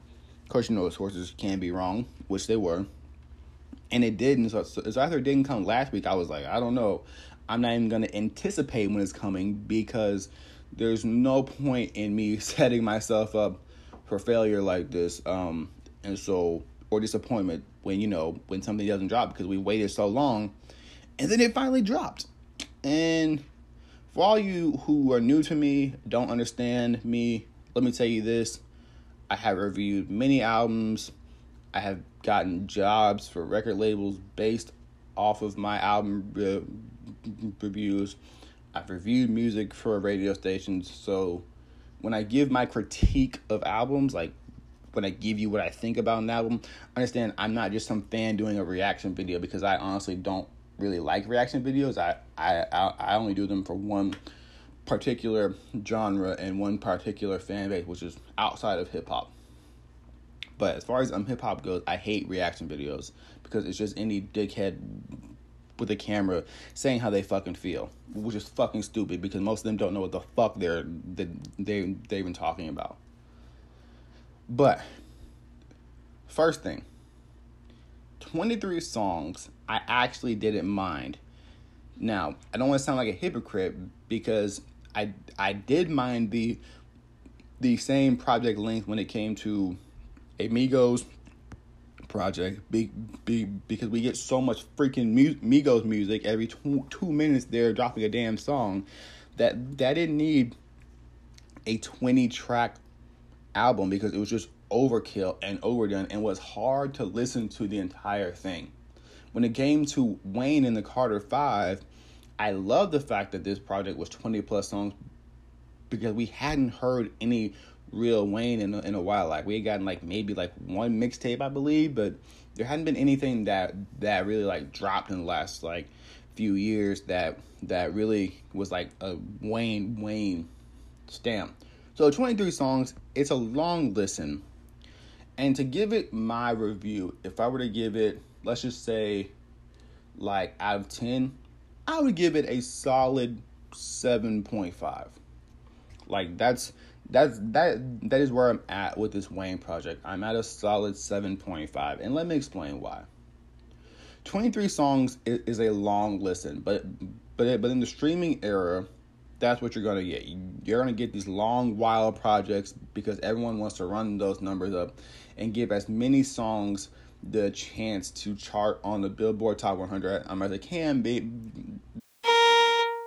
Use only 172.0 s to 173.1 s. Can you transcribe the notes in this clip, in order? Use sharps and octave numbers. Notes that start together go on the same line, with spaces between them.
A#4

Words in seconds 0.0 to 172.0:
Of course, you know, sources can be wrong, which they were, and it didn't. So, so after it didn't come last week, I was like, I don't know. I'm not even going to anticipate when it's coming because there's no point in me setting myself up for failure like this. Um, and so, or disappointment when, you know, when something doesn't drop because we waited so long and then it finally dropped. And for all you who are new to me, don't understand me, let me tell you this. I have reviewed many albums. I have gotten jobs for record labels based off of my album re- reviews. I've reviewed music for radio stations. So when I give my critique of albums, like when I give you what I think about an album, understand I'm not just some fan doing a reaction video because I honestly don't really like reaction videos. I I I only do them for one particular genre and one particular fan base, which is outside of hip hop. But as far as um hip hop goes, I hate reaction videos because it's just any dickhead with a camera saying how they fucking feel, which is fucking stupid because most of them don't know what the fuck they're they they they've been talking about. But first thing, 23 songs I actually didn't mind. Now, I don't want to sound like a hypocrite because I I did mind the the same project length when it came to a Migos project be, be, because we get so much freaking mu- Migos music every two, two minutes they're dropping a damn song that that didn't need a 20 track album because it was just overkill and overdone and was hard to listen to the entire thing. When it came to Wayne and the Carter 5, I love the fact that this project was 20 plus songs because we hadn't heard any real Wayne in a, in a while. Like we had gotten like maybe like one mixtape, I believe, but there hadn't been anything that that really like dropped in the last like few years that that really was like a Wayne Wayne stamp. So 23 songs, it's a long listen. And to give it my review, if I were to give it, let's just say like out of 10, I would give it a solid 7.5. Like that's that's that that is where I'm at with this Wayne project. I'm at a solid 7.5 and let me explain why. 23 songs is, is a long listen, but but but in the streaming era, that's what you're going to get. You're going to get these long wild projects because everyone wants to run those numbers up and give as many songs the chance to chart on the Billboard Top 100 um, as they can be